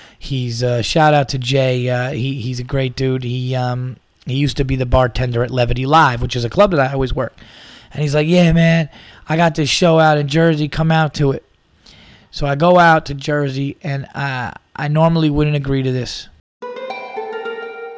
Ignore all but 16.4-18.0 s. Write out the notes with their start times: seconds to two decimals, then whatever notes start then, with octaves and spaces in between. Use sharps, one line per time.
16.62 B4
16.76 C5
16.90 G5
17.16 A4
17.32 A#4
17.45 A#4
17.62 G5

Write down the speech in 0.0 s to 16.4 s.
He's uh, shout out to Jay. Uh, he he's a great dude. He um he used to be the bartender at Levity Live, which is a club that I always work. And he's like, Yeah, man, I got this show out in Jersey. Come out to it. So I go out to Jersey, and I, I normally wouldn't agree to this.